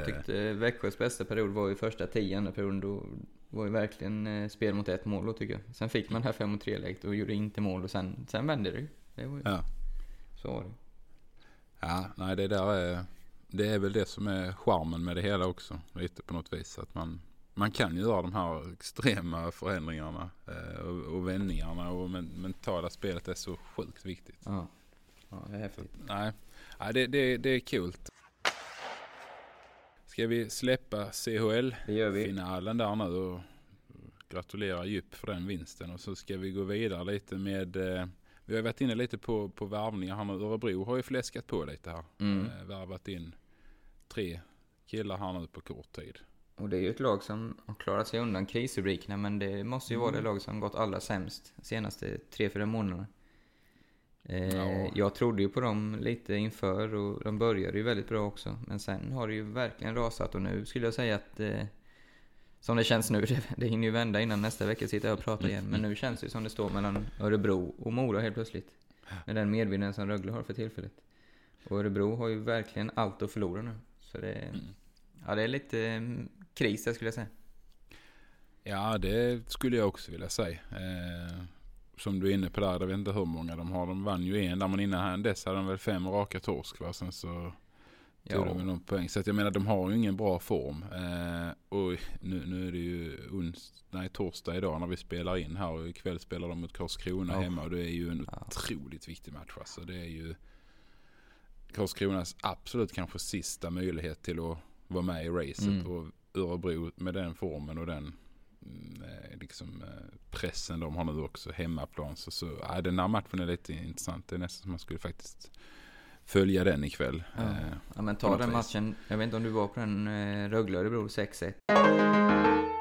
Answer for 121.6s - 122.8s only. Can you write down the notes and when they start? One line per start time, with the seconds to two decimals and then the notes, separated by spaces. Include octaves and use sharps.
121.69 G#3 D#5
121.76 C#5
121.84 D#3 C5
121.99 G#3
122.13 G#3
122.29 D#2
122.44 D#2 A4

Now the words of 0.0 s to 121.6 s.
tyckte Växjös bästa period var ju första 10 andra perioden. Då var ju verkligen eh, spel mot ett mål då tycker jag. Sen fick man det här 5 mot 3 läget och gjorde inte mål och sen, sen vände det ju. Ju ja. Så var det. Ja, nej det där är, det är väl det som är charmen med det hela också. Lite på något vis. Att man, man kan ju göra de här extrema förändringarna eh, och, och vändningarna och men, mentala spelet är så sjukt viktigt. Ja, ja det är häftigt. Nej, Nej det, det, det är kul. Ska vi släppa CHL-finalen där nu och gratulera djup för den vinsten och så ska vi gå vidare lite med eh, vi har varit inne lite på, på värvningar här nu. Örebro har ju fläskat på lite här. Mm. Eh, värvat in tre killar här nu på kort tid. Och det är ju ett lag som har klarat sig undan krisrubrikerna, men det måste ju mm. vara det mm. lag som gått allra sämst de senaste tre fyra månaderna. Eh, ja. Jag trodde ju på dem lite inför och de började ju väldigt bra också. Men sen har det ju verkligen rasat och nu skulle jag säga att eh, som det känns nu, det, det hinner ju vända innan nästa vecka sitter jag och pratar igen. Men nu känns det som det står mellan Örebro och Mora helt plötsligt. Med den medvinden som Rögle har för tillfället. Och Örebro har ju verkligen allt att förlora nu. Så det, mm. ja, det är lite kris där skulle jag säga. Ja, det skulle jag också vilja säga. Eh, som du är inne på där, jag vet inte hur många de har. De vann ju en där, men innan dess hade de väl fem raka torsk va? Sen så tog de någon poäng. Så jag menar, de har ju ingen bra form. Eh, och nu, nu är det ju ons, nej, torsdag idag när vi spelar in här och ikväll spelar de mot Karlskrona oh. hemma och det är ju en ja. otroligt viktig match. Alltså. Det är ju Karlskronas absolut kanske sista möjlighet till att vara med i racet. Mm. Och Örebro med den formen och den mm, eh, liksom, eh, pressen de har nu också hemmaplan. Så, så ja, den här matchen är lite intressant. Det är nästan som man skulle faktiskt följa den ikväll. Ja, eh, ja men ta den matchen. Jag vet inte om du var på den eh, Rögle-Örebro 6-1.